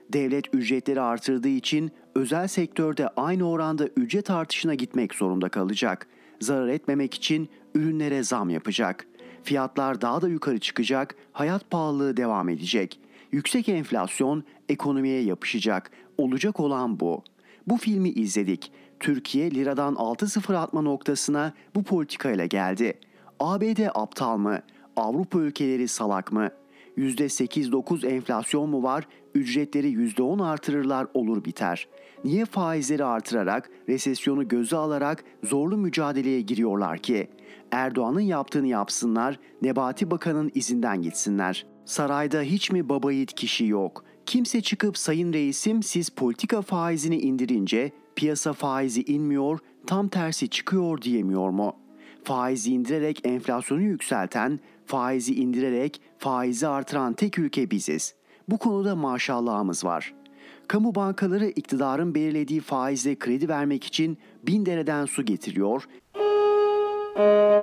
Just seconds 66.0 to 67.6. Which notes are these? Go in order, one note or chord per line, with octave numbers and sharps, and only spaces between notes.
G#4
G#3